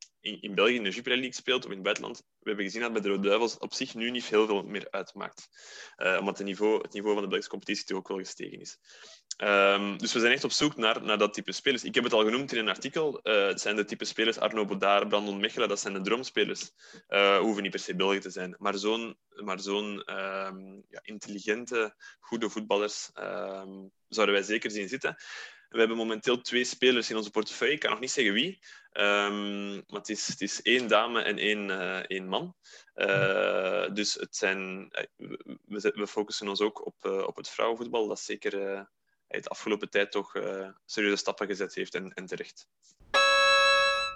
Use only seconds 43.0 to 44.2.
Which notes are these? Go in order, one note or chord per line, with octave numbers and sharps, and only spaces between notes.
C#5 E6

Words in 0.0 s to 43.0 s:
in, in België in de Jupiler League speelt of in het buitenland, we hebben gezien dat bij de Rode Duivels op zich nu niet heel veel meer uitmaakt. Uh, omdat het niveau, het niveau van de Belgische competitie toch ook wel gestegen is. Um, dus we zijn echt op zoek naar, naar dat type spelers. Ik heb het al genoemd in een artikel. Uh, het zijn de type spelers Arno Bodaar, Brandon Mechelen, dat zijn de droomspelers. Uh, hoeven niet per se België te zijn. Maar zo'n maar zo'n um, ja, intelligente, goede voetballers um, zouden wij zeker zien zitten. We hebben momenteel twee spelers in onze portefeuille. Ik kan nog niet zeggen wie. Um, maar het is, het is één dame en één, uh, één man. Uh, dus het zijn, we, we, focussen ons ook op, uh, op het vrouwenvoetbal. Dat zeker de afgelopen tijd toch serieuze stappen gezet heeft en, en terecht.